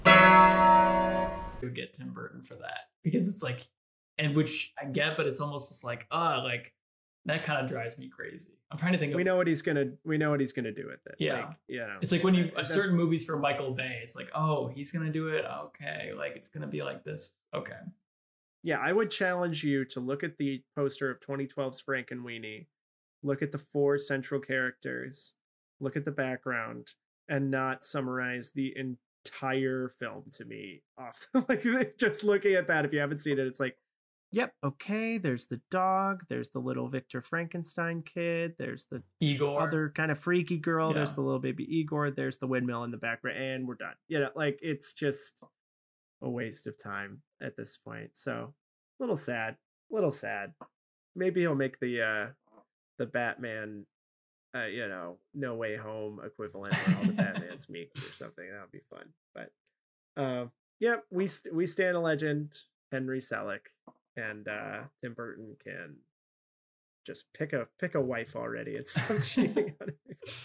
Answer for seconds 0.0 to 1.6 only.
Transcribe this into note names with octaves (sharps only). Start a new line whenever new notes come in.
E2 F#3 E5